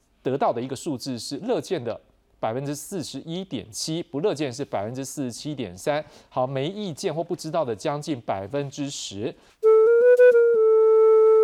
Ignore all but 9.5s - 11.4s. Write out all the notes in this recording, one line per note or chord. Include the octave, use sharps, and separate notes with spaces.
A4
A#4
B4
B4
A#4
A4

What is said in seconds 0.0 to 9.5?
得到的一个数字是乐见的百分之四十一点七，不乐见是百分之四十七点三。好，没意见或不知道的将近百分之十。